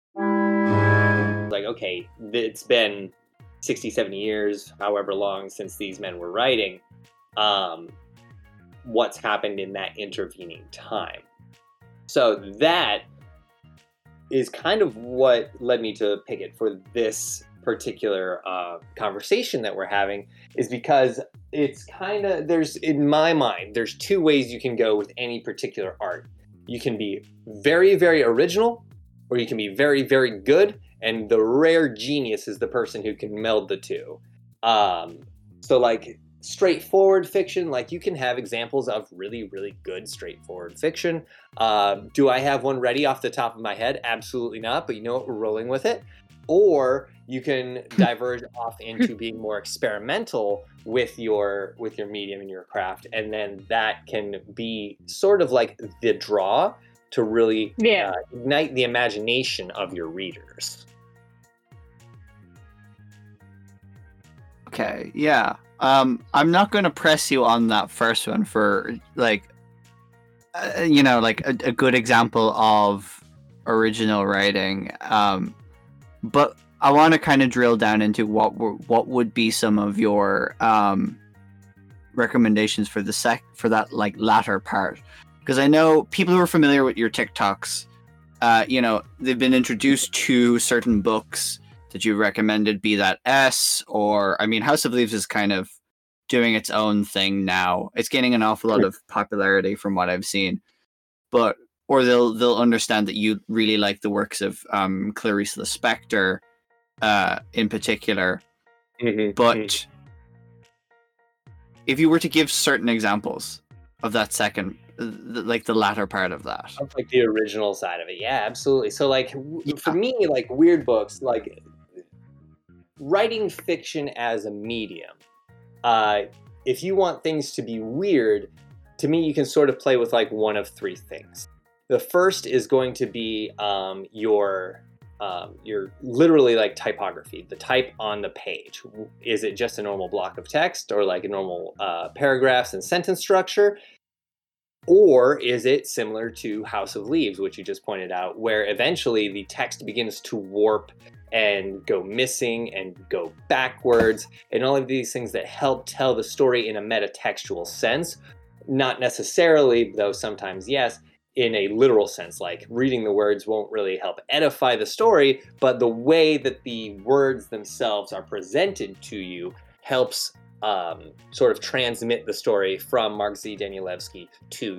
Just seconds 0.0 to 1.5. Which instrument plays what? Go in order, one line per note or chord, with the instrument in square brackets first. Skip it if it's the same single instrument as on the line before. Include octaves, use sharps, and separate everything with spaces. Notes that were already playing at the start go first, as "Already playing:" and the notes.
[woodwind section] G3 G#3 E4
[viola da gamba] G#2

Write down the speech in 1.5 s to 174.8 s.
like, okay, it's been 60, 70 years, however long since these men were writing. Um, what's happened in that intervening time? So that is kind of what led me to pick it for this particular uh, conversation that we're having is because it's kind of there's in my mind there's two ways you can go with any particular art. You can be very very original or you can be very very good and the rare genius is the person who can meld the two. Um, so like straightforward fiction like you can have examples of really really good straightforward fiction. Um, do i have one ready off the top of my head? Absolutely not but you know what? We're rolling with it or you can diverge off into being more experimental with your with your medium and your craft and then that can be sort of like the draw to really Yeah. uh, ignite the imagination of your readers Okay, yeah. Um, I'm not going to press you on that first one for like, uh, you know, like a, a good example of original writing. Um, but I want to kind of drill down into what were, what would be some of your um, recommendations for the sec for that like latter part, because I know people who are familiar with your TikToks, uh, you know, they've been introduced to certain books that you recommended be that S or I mean House of Leaves is kind of doing its own thing now. It's gaining an awful lot of popularity from what I've seen. But or they'll they'll understand that you really like the works of um Clarice Lispector uh in particular. But if you were to give certain examples of that second th- like the latter part of that. Like the original side of it yeah absolutely so like w- Yeah. for me like weird books like writing fiction as a medium uh, if you want things to be weird to me you can sort of play with like one of three things the first is going to be um, your um, your literally like typography the type on the page is it just a normal block of text or like a normal uh, paragraphs and sentence structure or is it similar to House of Leaves, which you just pointed out, where eventually the text begins to warp and go missing and go backwards, and all of these things that help tell the story in a metatextual sense? Not necessarily, though sometimes yes, in a literal sense. Like reading the words won't really help edify the story, but the way that the words themselves are presented to you helps um, sort of transmit the story from Mark Z. Danielewski to